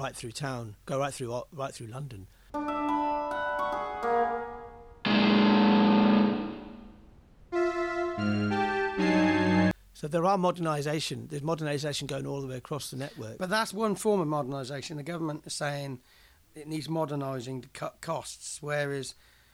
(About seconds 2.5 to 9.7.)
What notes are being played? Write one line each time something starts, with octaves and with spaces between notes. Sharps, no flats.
D4
E5
B5
F#5
C#6
G#4
A#3
A#2 G#3
F4 E5
G#2 F6
G4 G5 A5
G2 F#3 D#4 G#5 A5 C7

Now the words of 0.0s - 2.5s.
right through town, go right through right through London.